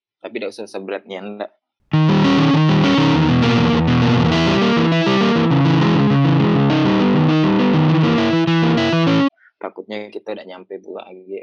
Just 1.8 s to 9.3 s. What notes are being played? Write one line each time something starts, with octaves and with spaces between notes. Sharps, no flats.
D#3
G3
C#4
D#3
D#3
G3
C#4
D#3
E2
B2
A#3
E2
E2
B2
A#3
E2
E4
G3
A#3
E3
E4
G3
A#3
E3
C#3
E3
G#3
C#3
C#3
E3
G#3
C#3
D#4
G3
B3
D#3
D#4
G3
B3
D#3
E3
A#3
E4
E3
E3
A#3
E4
E3
C#4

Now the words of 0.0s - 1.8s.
Tapi tidak usah seberatnya enggak.